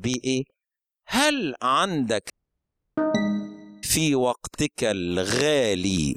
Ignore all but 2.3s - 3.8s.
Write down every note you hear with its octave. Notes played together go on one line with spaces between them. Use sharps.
D#4
A#1 G#3 B6